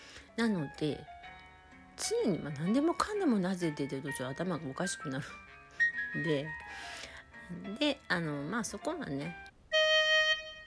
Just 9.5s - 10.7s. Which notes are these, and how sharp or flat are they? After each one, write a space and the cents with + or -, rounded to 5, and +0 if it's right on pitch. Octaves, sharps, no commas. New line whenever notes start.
D#5 +5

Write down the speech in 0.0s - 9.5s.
なので常にまあ何でもかんでもなぜ出てると頭がおかしくなる。でであのまあそこはね